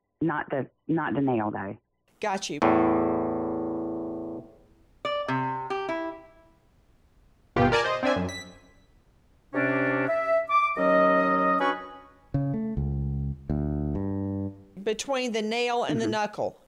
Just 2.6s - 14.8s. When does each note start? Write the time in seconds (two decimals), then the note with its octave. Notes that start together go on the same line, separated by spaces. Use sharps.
2.62 E2 A2
5.05 D5
5.28 C3
5.70 G4
5.89 E4
7.56 G#1 B2 B3 F4 G4
7.72 A#4 D5 G#5 A5
7.84 C5 D#5
8.03 C4 D4 E5 G#5
8.16 F#2
8.29 B6
9.54 C3 C#4 D4
10.08 E5
10.50 D6
10.77 D#2 F#3 C#4 D#5
11.60 C#4 D4 F#4 B4 G#5 C#6
12.34 C#3
12.54 A3
12.77 C#2
13.50 D2
13.95 G2